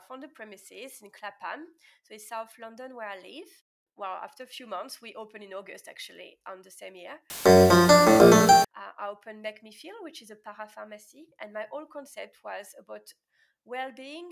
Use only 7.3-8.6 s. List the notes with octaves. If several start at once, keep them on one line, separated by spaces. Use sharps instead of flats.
F#2
F3
D4
A2
A#1
A3
G5